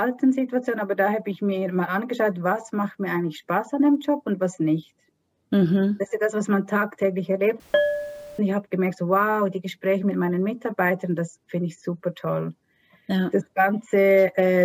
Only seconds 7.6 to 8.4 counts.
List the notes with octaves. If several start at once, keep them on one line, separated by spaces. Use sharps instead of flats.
D5